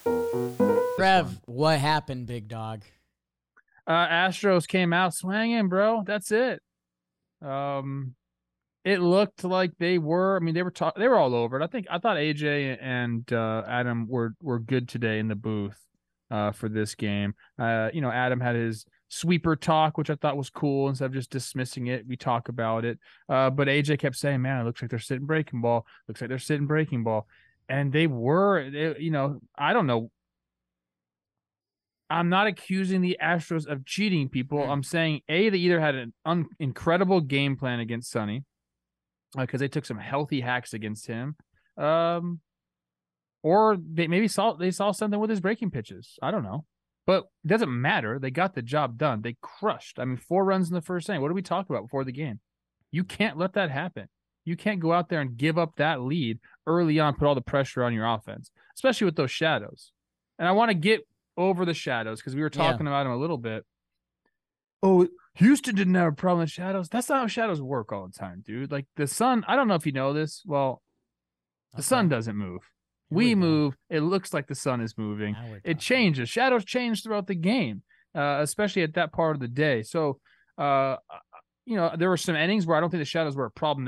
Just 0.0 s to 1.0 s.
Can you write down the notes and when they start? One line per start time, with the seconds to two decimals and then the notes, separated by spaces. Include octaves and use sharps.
0.06 E2 A#4
0.33 B2
0.60 G#2 B4
0.69 A#4
0.76 B4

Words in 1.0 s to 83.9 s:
Trev, one? what happened, big dog? Uh, Astros came out swinging, bro. That's it. Um, it looked like they were. I mean, they were talk- They were all over it. I think. I thought AJ and uh, Adam were were good today in the booth uh, for this game. Uh, you know, Adam had his sweeper talk, which I thought was cool. Instead of just dismissing it, we talk about it. Uh, but AJ kept saying, "Man, it looks like they're sitting breaking ball. Looks like they're sitting breaking ball." And they were. They, you know, I don't know I'm not accusing the Astros of cheating people. Mm. I'm saying a they either had an un- incredible game plan against Sonny because they took some healthy hacks against him, um, or they maybe saw they saw something with his breaking pitches. I don't know, but it doesn't matter. They got the job done. They crushed. I mean, four runs in the first inning. What did we talk about before the game? You can't let that happen. You can't go out there and give up that lead early on, put all the pressure on your offense, especially with those shadows. And I want to get over the shadows because we were Yeah. talking about them a little bit. Oh, Houston didn't have a problem with shadows. That's not how shadows work all the time, dude. Like the sun, I don't know if you know this. Well, the sun doesn't move. We We go. move. It looks like the sun is moving. It changes. Shadows change throughout the game, uh, especially at that part of the day. So, uh, you know, there were some innings where I don't think the shadows were a problem